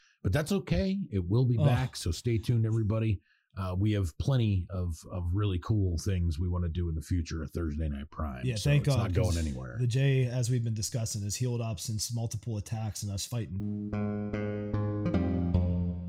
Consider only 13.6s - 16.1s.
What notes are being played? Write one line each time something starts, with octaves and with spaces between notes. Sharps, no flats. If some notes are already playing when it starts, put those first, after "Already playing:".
Already playing: G#2
G#2
G#2
G#2
F3
F2 G3
F2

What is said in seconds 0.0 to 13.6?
but that's okay. It will be oh. back. So stay tuned, everybody. Uh, we have plenty of of really cool things we want to do in the future of Thursday Night Prime. Yeah, so thank it's God. Not going anywhere. The J, as we've been discussing, has healed up since multiple attacks and us fighting